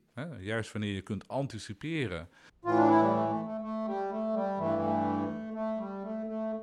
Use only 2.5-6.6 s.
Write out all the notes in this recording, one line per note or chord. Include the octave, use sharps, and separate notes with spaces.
A2 E3 F4
D4
E4
G3
A3
A3
A3
A3
G3
A3
G3
G2 E3 A3
A3
A3
G3
A3
A3